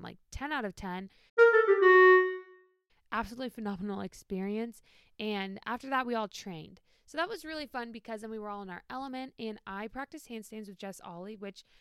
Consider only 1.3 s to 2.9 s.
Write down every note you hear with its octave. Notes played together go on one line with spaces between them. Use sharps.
A#4
A4
G4
F#4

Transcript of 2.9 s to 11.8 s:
Absolutely phenomenal experience. And after that, we all trained. So that was really fun because then we were all in our element. And I practiced handstands with Jess Ollie, which